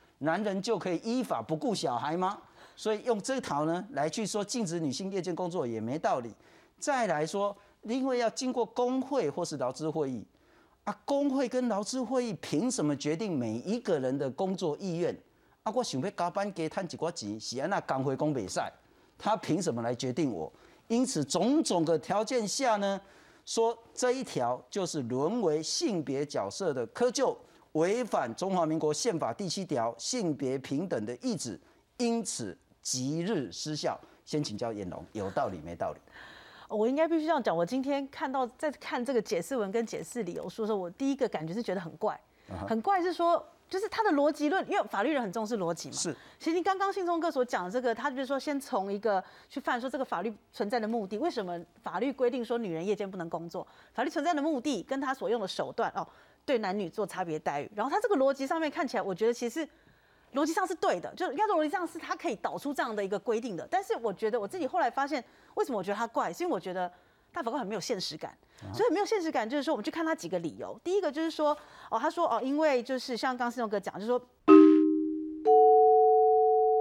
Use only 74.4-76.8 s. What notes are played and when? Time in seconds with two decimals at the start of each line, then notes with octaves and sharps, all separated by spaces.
74.48 D#4 G4
75.45 A4 F#5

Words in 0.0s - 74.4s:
男人就可以依法不顾小孩吗？所以用这套呢来去说禁止女性夜间工作也没道理。再来说，因为要经过工会或是劳资会议啊，工会跟劳资会议凭什么决定每一个人的工作意愿？啊，我想要加班给赚几块钱，是安那工会工比赛，他凭什么来决定我？因此种种的条件下呢，说这一条就是沦为性别角色的窠臼，违反中华民国宪法第七条性别平等的意志，因此即日失效。先请教严龙，有道理没道理？我应该必须这样讲。我今天看到在看这个解释文跟解释理由书的时候，我第一个感觉是觉得很怪，很怪是说，就是他的逻辑论，因为法律人很重视逻辑嘛。是。其实你刚刚信聪哥所讲的这个，他就是说，先从一个去犯说这个法律存在的目的，为什么法律规定说女人夜间不能工作？法律存在的目的跟他所用的手段哦，对男女做差别待遇。然后他这个逻辑上面看起来，我觉得其实。逻辑上是对的，就是应该说逻辑上是他可以导出这样的一个规定的。但是我觉得我自己后来发现，为什么我觉得他怪？是因为我觉得大法官很没有现实感。所以没有现实感，就是说我们去看他几个理由。第一个就是说，哦，他说哦，因为就是像刚思勇哥讲，就是说